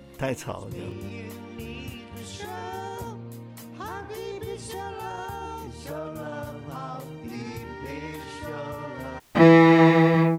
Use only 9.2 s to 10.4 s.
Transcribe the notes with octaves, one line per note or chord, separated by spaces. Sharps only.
E3